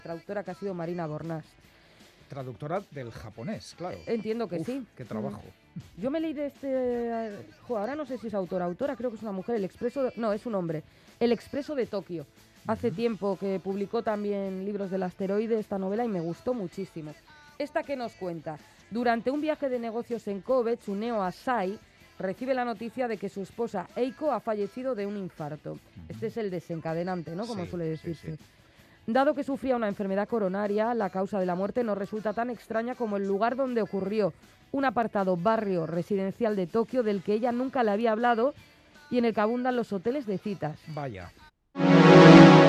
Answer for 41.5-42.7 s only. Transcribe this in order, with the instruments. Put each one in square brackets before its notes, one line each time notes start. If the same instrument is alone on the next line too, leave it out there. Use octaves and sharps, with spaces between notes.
[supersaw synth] D#3 E3 F#3 C#4